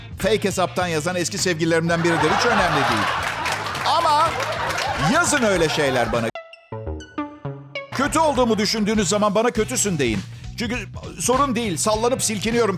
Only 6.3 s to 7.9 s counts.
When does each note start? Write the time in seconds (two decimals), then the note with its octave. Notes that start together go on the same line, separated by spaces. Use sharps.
6.35 E5
6.53 E7
6.72 A2
6.87 D#2
7.00 F#6
7.18 D4
7.45 C#3
7.75 C#5